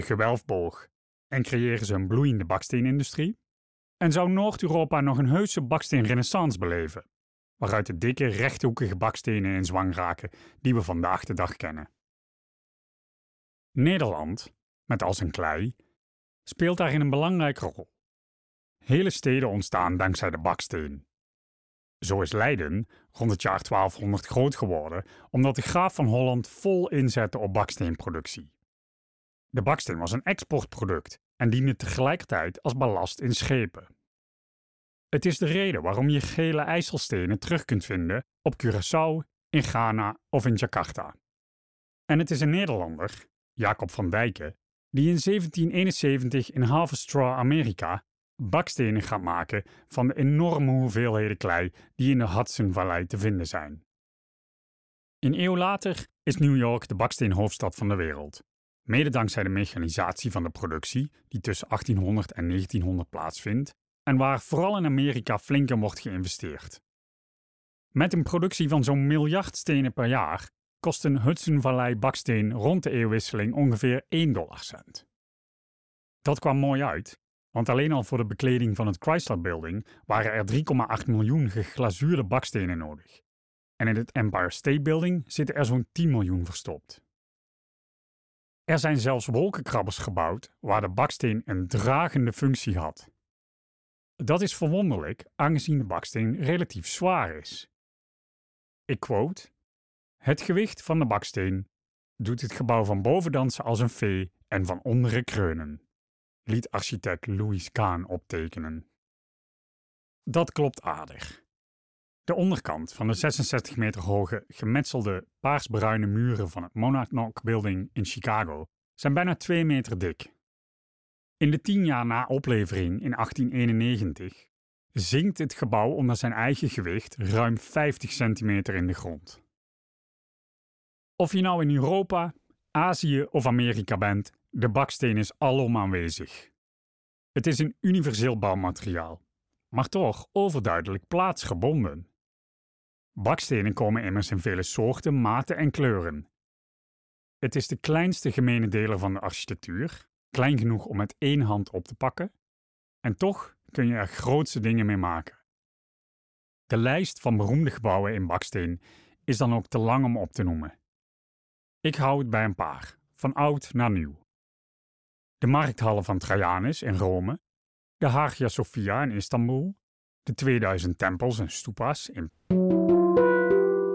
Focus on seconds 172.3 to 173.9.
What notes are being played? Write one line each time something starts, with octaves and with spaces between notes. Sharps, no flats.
F#3
E4
F4
B4
G4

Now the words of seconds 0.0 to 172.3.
gewelfboog en creëren ze een bloeiende baksteenindustrie. En zou Noord-Europa nog een heuse baksteenrenaissance beleven, waaruit de dikke rechthoekige bakstenen in zwang raken die we vandaag de dag kennen. Nederland, met al zijn klei, speelt daarin een belangrijke rol. Hele steden ontstaan dankzij de baksteen. Zo is Leiden rond het jaar 1200 groot geworden, omdat de graaf van Holland vol inzette op baksteenproductie. De baksteen was een exportproduct en diende tegelijkertijd als ballast in schepen. Het is de reden waarom je gele ijzelstenen terug kunt vinden op Curaçao, in Ghana of in Jakarta. En het is een Nederlander, Jacob van Dijken, die in 1771 in Haverstraw, Amerika, bakstenen gaat maken van de enorme hoeveelheden klei die in de Hudsonvallei te vinden zijn. Een eeuw later is New York de baksteenhoofdstad van de wereld, mede dankzij de mechanisatie van de productie die tussen 1800 en 1900 plaatsvindt en waar vooral in Amerika flink in wordt geïnvesteerd. Met een productie van zo'n miljard stenen per jaar kost een Hudson Valley baksteen rond de eeuwwisseling ongeveer 1 dollarcent. Dat kwam mooi uit, want alleen al voor de bekleding van het Chrysler Building waren er 3,8 miljoen geglazuurde bakstenen nodig. En in het Empire State Building zitten er zo'n 10 miljoen verstopt. Er zijn zelfs wolkenkrabbers gebouwd waar de baksteen een dragende functie had. Dat is verwonderlijk, aangezien de baksteen relatief zwaar is. Ik quote: Het gewicht van de baksteen doet het gebouw van boven dansen als een vee en van onderen kreunen, liet architect Louis Kahn optekenen. Dat klopt aardig. De onderkant van de 66 meter hoge gemetselde paarsbruine muren van het Monadnock Building in Chicago zijn bijna 2 meter dik. In de tien jaar na oplevering in 1891 zinkt het gebouw onder zijn eigen gewicht ruim 50 centimeter in de grond. Of je nou in Europa, Azië of Amerika bent, de baksteen is alom aanwezig. Het is een universeel bouwmateriaal, maar toch overduidelijk plaatsgebonden. Bakstenen komen immers in vele soorten, maten en kleuren. Het is de kleinste gemene deler van de architectuur klein genoeg om met één hand op te pakken, en toch kun je er grootste dingen mee maken. De lijst van beroemde gebouwen in baksteen is dan ook te lang om op te noemen. Ik hou het bij een paar, van oud naar nieuw. De markthallen van Trajanus in Rome, de Hagia Sophia in Istanbul, de 2000 tempels en stupas in